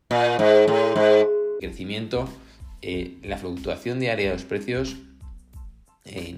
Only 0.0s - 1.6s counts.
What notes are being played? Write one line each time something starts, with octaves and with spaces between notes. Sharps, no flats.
A#2
G#2
A2
G#2